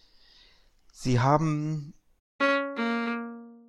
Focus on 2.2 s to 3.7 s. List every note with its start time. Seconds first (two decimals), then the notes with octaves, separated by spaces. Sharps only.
2.40 C#4
2.76 A#3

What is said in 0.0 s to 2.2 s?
Sie haben